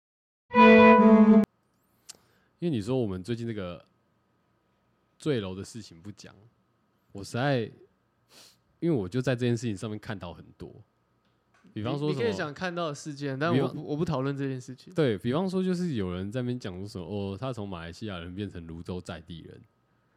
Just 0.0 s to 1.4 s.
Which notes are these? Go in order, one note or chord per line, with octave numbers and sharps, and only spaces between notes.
A3 B4
G#3 A3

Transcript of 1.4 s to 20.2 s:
因为你说我们最近这个坠楼的事情不讲，我实在因为我就在这件事情上面看到很多，比方说你你可以想看到的事件，但我不我不讨论这件事情。对比方说，就是有人在那边讲说什么哦，他从马来西亚人变成泸州在地人，